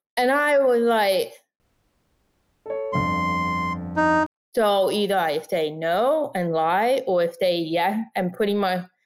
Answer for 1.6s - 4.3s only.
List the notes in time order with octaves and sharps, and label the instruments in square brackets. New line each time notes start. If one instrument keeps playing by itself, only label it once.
[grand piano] A4 C#5
[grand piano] G1 F2 [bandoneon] C6
[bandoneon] D#4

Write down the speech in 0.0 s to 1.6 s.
And I was like,